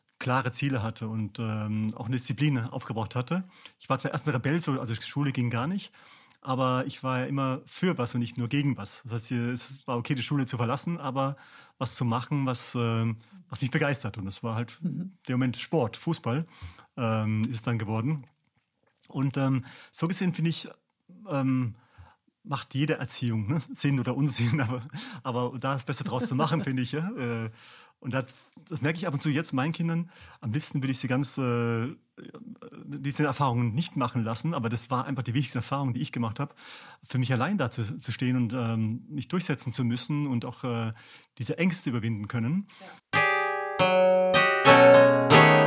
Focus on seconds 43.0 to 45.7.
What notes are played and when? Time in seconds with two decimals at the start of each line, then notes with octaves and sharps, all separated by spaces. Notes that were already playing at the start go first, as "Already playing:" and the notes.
43.13 G4 G#4 D5
43.79 F#3
44.34 F#4 G4 D#5
44.65 B2 F#3 C#4 A4 C#5 G#5
44.94 G#3
45.30 D#3 A3 B3 G4 G#4 C#5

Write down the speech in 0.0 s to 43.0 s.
klare Ziele hatte und ähm, auch eine Disziplin aufgebracht hatte. Ich war zwar erst ein Rebell, so, also Schule ging gar nicht, aber ich war ja immer für was und nicht nur gegen was. Das heißt, es war okay, die Schule zu verlassen, aber was zu machen, was, äh, was mich begeistert. Und das war halt mhm. der Moment Sport, Fußball ähm, ist es dann geworden. Und ähm, so gesehen finde ich, ähm, macht jede Erziehung ne? Sinn oder Unsinn, aber, aber da das Beste draus zu machen, finde ich. Ja? Äh, und das, das merke ich ab und zu jetzt meinen Kindern. Am liebsten würde ich sie ganz äh, diese Erfahrungen nicht machen lassen, aber das war einfach die wichtigste Erfahrung, die ich gemacht habe, für mich allein da zu, zu stehen und ähm, mich durchsetzen zu müssen und auch äh, diese Ängste überwinden können. Ja.